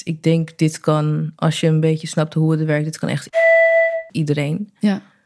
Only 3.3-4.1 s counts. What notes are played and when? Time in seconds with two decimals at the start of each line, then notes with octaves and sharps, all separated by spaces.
3.34 E5